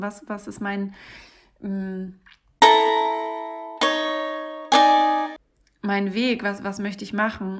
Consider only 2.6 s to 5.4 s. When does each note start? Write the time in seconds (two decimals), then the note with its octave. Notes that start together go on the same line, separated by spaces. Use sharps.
2.62 E4 A4 A#5
3.81 D#4 C#5
4.72 D#4 D5 G#5